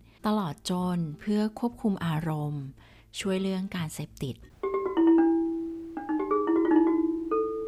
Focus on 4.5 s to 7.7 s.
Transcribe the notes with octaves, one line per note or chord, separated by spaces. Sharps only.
G4
G4
F#4
E4
E4
D4
D4
D#4
G4
G#4
E4
F#4
F4
D#4
E4
F#4
A4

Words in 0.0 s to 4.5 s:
ตลอดจนเพื่อควบคุมอารมณ์ช่วยเรื่องการเสพติด